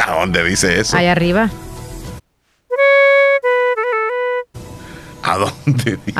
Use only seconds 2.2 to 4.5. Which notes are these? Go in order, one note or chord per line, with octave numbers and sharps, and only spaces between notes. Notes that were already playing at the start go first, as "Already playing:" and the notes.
B4
C#5
B4
A4
B4
A4
B4